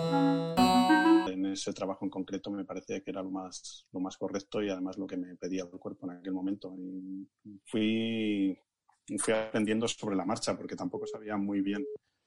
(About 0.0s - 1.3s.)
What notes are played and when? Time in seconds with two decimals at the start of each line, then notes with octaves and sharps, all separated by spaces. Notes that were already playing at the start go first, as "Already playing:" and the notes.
Already playing: E3
0.10 C#4
0.57 F#3 B3
0.74 B3
0.89 D#4
1.05 E4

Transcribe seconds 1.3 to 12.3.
En ese trabajo en concreto me parecía que era lo más, lo más correcto y además lo que me pedía el cuerpo en aquel momento. Fui, fui aprendiendo sobre la marcha porque tampoco sabía muy bien